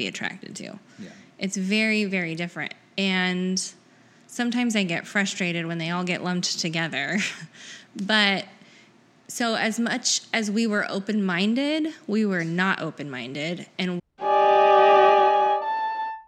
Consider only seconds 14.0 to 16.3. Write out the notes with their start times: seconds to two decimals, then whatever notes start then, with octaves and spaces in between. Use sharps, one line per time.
14.23 G4 D5 D#5 G#5
15.63 A5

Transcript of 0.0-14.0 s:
be attracted to. Yeah. It's very very different. And sometimes I get frustrated when they all get lumped together. but so as much as we were open-minded, we were not open-minded and